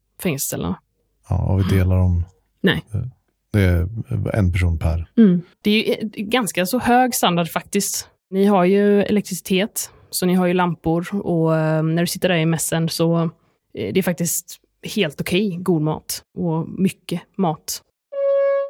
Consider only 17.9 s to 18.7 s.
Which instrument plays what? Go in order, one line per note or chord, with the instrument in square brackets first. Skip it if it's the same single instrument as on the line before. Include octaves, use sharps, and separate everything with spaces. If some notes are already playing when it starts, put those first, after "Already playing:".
[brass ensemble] C#5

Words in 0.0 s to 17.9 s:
fängelseställena. Ja, och vi delar om... Nej. Det är en person per. Det är ju eh, ganska så hög standard faktiskt. Ni har ju elektricitet, så ni har ju lampor och eh, när du sitter där i mässen så eh, det är faktiskt helt okej god mat och mycket mat.